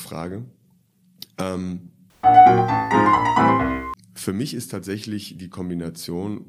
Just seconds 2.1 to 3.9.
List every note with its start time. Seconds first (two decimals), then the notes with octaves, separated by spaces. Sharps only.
2.23 A#1 F#5
2.34 F#5
2.46 A#2 F#3 G5
2.58 G5
2.68 A1 A5
2.91 G#2 F3 G#3 A#5
3.06 C6
3.13 A#1 B5
3.25 A#5
3.36 A2 E3 G3 C4 B5
3.48 C6
3.59 C2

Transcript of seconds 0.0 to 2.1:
Frage. Ähm,